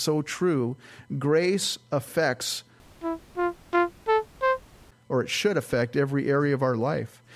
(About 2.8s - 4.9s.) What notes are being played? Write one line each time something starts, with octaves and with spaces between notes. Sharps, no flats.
E4
F4
F4
A4
C5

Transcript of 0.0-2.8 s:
so true. Grace affects